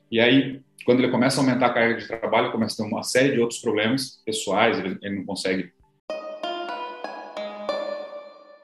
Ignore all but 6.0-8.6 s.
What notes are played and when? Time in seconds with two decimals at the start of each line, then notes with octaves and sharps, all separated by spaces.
6.10 D#5
6.43 F4
6.69 B4
7.04 G#5
7.37 G#3
7.69 D5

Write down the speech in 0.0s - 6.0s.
E aí quando ele começa a aumentar a carga de trabalho, começa a ter uma série de outros problemas pessoais, ele, ele não consegue